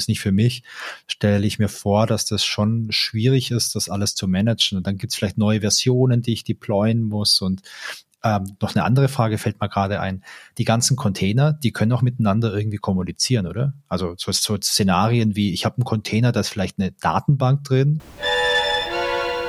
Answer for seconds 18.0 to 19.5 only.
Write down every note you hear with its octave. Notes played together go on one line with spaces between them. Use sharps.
B4 D5 E5 G#5 A#5 A6
F4 B4 C#5 A5 F6